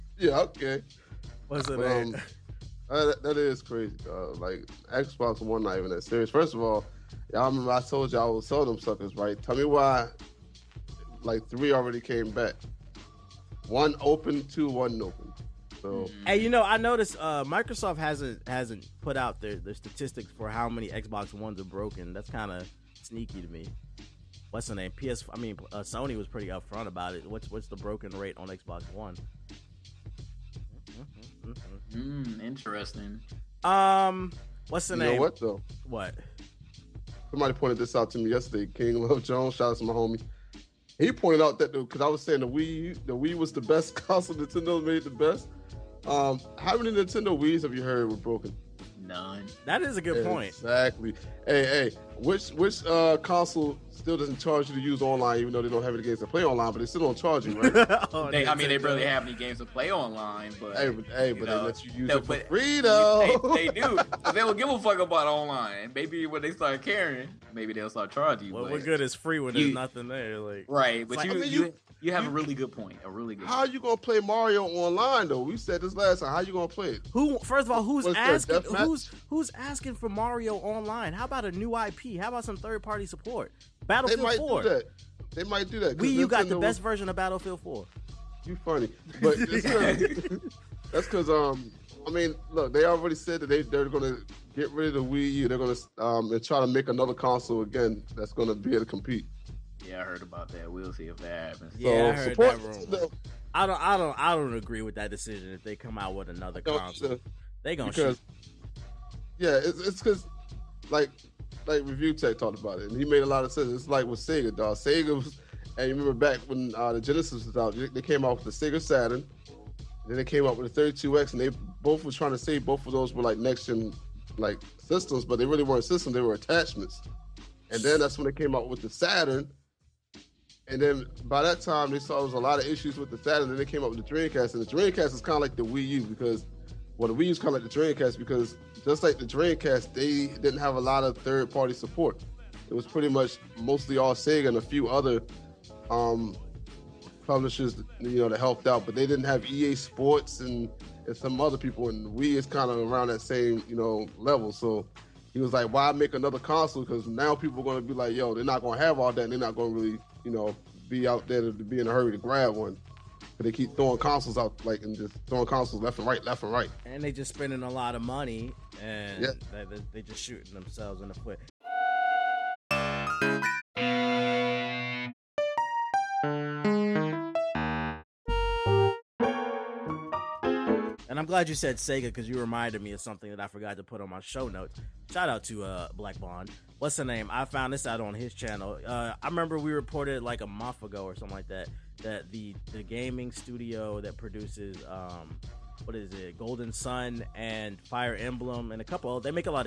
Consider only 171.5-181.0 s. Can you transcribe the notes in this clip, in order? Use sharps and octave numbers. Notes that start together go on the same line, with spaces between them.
F5 F#5
C#2 D5 D6 E7
D#6 F6
C#3 G#3 E4 G6 D#7
B5 F#6 A6 A#6 D7
B2 B3 B4 F5
D5
A#5
G5
D3
G#3
D#3
E4
E5
D#2
F#1 A#4
G#2 G4
A#3 B3 A4 C#5 G5
D#3 C#6
D#5 A#5 D6
C4 F4 G#4
A3 B3 D4 E4 G#4 A4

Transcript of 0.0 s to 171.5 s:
yeah okay. What's the But, um, uh, that, that is crazy. dog. like Xbox One, not even that serious. First of all, y'all remember I told y'all I would sell them suckers, right? Tell me why. Like three already came back. One open, two wasn't open. So Hey, you know, I noticed uh, Microsoft hasn't hasn't put out their, their statistics for how many Xbox Ones are broken. That's kind of sneaky to me. What's the name? PS. I mean, uh, Sony was pretty upfront about it. What's what's the broken rate on Xbox One? Mm, interesting. Um, what's the You name? know what though? What? Somebody pointed this out to me yesterday. King Love Jones, shout out to my homie. He pointed out that because I was saying the Wii, the Wii was the best console. Nintendo made the best. Um, how many Nintendo Wii's have you heard were broken? None. That is a good point. Exactly. Hey, hey, which which uh, console still doesn't charge you to use online, even though they don't have any games to play online, but they still don't charge you, right? Oh, They, I mean, they Nintendo. barely have any games to play online, but hey, but, hey, but know, they let you use no, it for free though. They, they do. 'cause They don't give a fuck about online. Maybe when they start caring, maybe they'll start charging you. Well, what good is free when You- there's nothing there? Like, Right, but It's you, like- I mean, you, you- you have a really good point. A really good. How are you gonna play Mario online though? We said this last time. How you gonna play it? who? First of all, who's What's asking? Who's who's asking for Mario Online? How about a new IP? How about some third party support? They Battlefield might 4. do that. They might do that. Wii, you got the Nintendo- best version of Battlefield 4. You funny, but that's because um, I mean, look, they already said that they they're gonna get rid of the Wii U. They're gonna um and try to make another console again that's gonna be able to compete. Yeah, I heard about that. We'll see if that happens. Yeah, I heard support that rumor. Nintendo. I don't, I don't, I don't agree with that decision. If they come out with another console, either. they gonna because shoot. yeah, it's it's because like like review tech talked about it, and he made a lot of sense. It's like with Sega, dog. Sega was, and you remember back when uh, the Genesis was out, they came out with the Sega Saturn, then they came out with the 32X, and they both were trying to say both of those were like next gen like systems, but they really weren't systems; they were attachments. And then that's when they came out with the Saturn. And then by that time, they saw there was a lot of issues with the Saturn. Then they came up with the Dreamcast, and the Dreamcast is kind of like the Wii U because, well, the Wii U is kind of like the Dreamcast because just like the Dreamcast, they didn't have a lot of third-party support. It was pretty much mostly all Sega and a few other um, publishers, you know, that helped out, but they didn't have EA Sports and, and some other people. And Wii is kind of around that same, you know, level. So he was like, "Why make another console? Because now people are going to be like, yo, they're not going to have all that. And they're not going to really, you know, be out there to, to be in a hurry to grab one. But they keep throwing consoles out, like, and just throwing consoles left and right, left and right. and they just spending a lot of money and Yeah. they, they, they just shooting themselves in the foot.